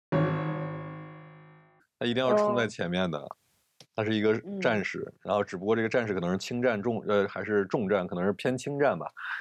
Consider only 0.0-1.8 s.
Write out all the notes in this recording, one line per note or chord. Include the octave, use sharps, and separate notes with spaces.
G#1 C#5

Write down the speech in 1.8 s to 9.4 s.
他一定要冲在哦前面的。他是一个嗯战士，然后只不过这个战士可能是轻战重呃还是重战，可能是偏轻战吧。